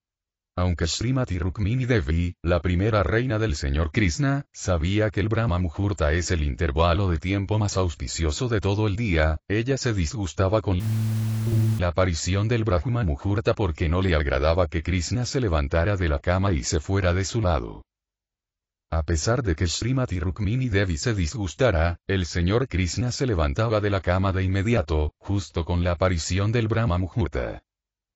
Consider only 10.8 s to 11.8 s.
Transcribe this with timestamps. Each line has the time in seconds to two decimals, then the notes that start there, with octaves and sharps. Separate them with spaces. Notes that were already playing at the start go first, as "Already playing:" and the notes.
Already playing: A2
11.47 A#2
11.52 A2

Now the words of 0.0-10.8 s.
Aunque Srimati Rukmini Devi, la primera reina del señor Krishna, sabía que el Brahma Muhurta es el intervalo de tiempo más auspicioso de todo el día, ella se disgustaba con